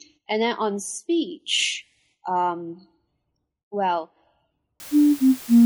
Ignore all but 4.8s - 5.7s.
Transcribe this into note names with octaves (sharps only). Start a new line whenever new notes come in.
D4
C4
A#3